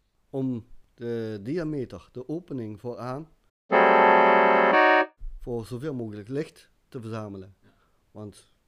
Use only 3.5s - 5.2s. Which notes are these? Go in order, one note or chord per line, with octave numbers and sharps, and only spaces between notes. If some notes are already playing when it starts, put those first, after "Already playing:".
F#3 G3 A3 C4 G#4 A4
D#4 F#4 C#5 D5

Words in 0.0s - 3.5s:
Om de diameter, de opening vooraan,